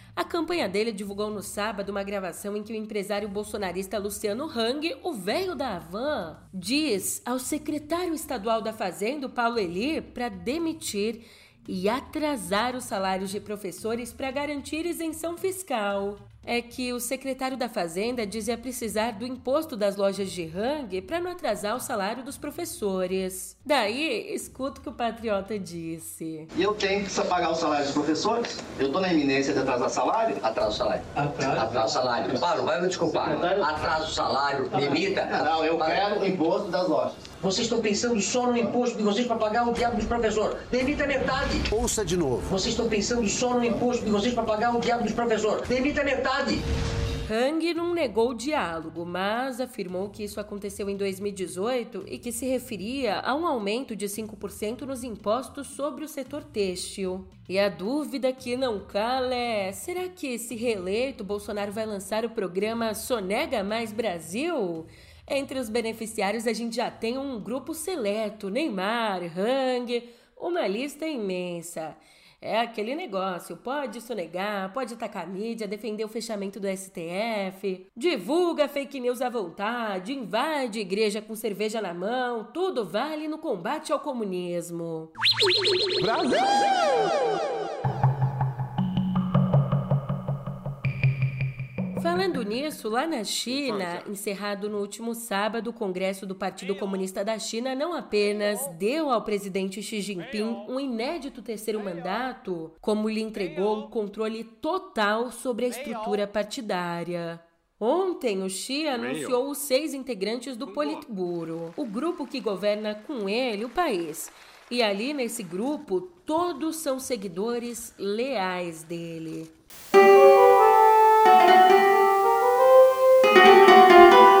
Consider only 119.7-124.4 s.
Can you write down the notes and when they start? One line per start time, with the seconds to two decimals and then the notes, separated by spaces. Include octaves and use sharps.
119.94 G4 D5
120.16 C#5
120.37 B4
120.59 A4
121.25 F#4
121.40 F4
121.48 F#4
121.70 G4
121.91 A4
122.24 A#4
122.42 B4
122.58 C5
122.91 C5
123.24 G#4
123.36 F#4
123.45 G4 A4
123.67 F4 F#4
123.90 F4 G4
124.11 B4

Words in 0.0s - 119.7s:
a campanha dele divulgou no sábado uma gravação em que o empresário bolsonarista Luciano Hang, o velho da Havan, diz ao secretário estadual da Fazenda, Paulo Eli, para demitir e atrasar os salários de professores para garantir isenção fiscal. É que o secretário da Fazenda dizia precisar do imposto das lojas de hang para não atrasar o salário dos professores. Daí, escuta o que o patriota disse. E eu tenho que pagar o salário dos professores? Eu estou na iminência de atrasar salário? Atraso o salário. Atraso? Atraso o salário. Paulo, vai me desculpar. Atraso o salário, demita. Não, eu quero o imposto das lojas. Vocês estão pensando só no imposto de vocês para pagar o diabo dos professores. Demita metade. Ouça de novo. Vocês estão pensando só no imposto de vocês para pagar o diabo dos professores. Demita metade. Hang não negou o diálogo, mas afirmou que isso aconteceu em 2018 e que se referia a um aumento de 5% nos impostos sobre o setor têxtil. E a dúvida que não cala é: será que, se reeleito, Bolsonaro vai lançar o programa Sonega Mais Brasil? Entre os beneficiários, a gente já tem um grupo seleto: Neymar, Hang, uma lista imensa. É aquele negócio, pode sonegar, pode atacar a mídia, defender o fechamento do STF, divulga fake news à vontade, invade igreja com cerveja na mão, tudo vale no combate ao comunismo. Brasil! Falando nisso, lá na China, encerrado no último sábado, o Congresso do Partido Comunista da China não apenas deu ao presidente Xi Jinping um inédito terceiro mandato, como lhe entregou o controle total sobre a estrutura partidária. Ontem, o Xi anunciou os seis integrantes do Politburo, o grupo que governa com ele o país. E ali nesse grupo, todos são seguidores leais dele.